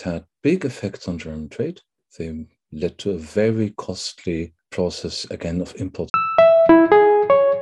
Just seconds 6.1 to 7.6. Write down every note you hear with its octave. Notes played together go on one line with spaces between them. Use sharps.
E6
E5
E4
G#4
C#5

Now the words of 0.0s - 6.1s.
had big effects on German trade. They led to a very costly process, again, of import